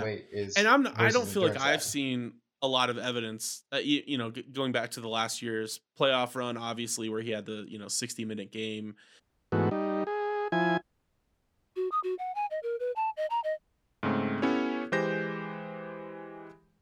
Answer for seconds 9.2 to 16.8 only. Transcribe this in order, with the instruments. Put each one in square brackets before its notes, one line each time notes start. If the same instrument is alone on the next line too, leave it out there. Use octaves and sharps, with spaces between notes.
[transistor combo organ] G#2 E3 A3 B3 F#4
G3 D#4
G#4
F3 E4 G#5
[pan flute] F#4
D#6
F#4
F#5
G#5
D#5
A#4
B4
A5
D#5
A#5
D#5
[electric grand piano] G#2 C#3 A3 C4
B3 C#4 E4 G4 A4 C#5
E3 G#3 G4 C5 G6 A#6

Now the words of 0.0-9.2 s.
and weight is. and I'm I don't feel like I've seen a lot of evidence. Uh, you, you know, going back to the last year's playoff run, obviously where he had the you know 60 minute game,